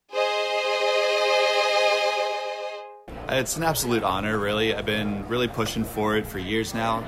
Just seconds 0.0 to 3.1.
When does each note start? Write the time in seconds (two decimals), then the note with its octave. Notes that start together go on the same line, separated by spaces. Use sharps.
0.13 G#4 C5 D#5 G#5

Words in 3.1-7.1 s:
It's an absolute honor, really. I've been really pushing for it for years now.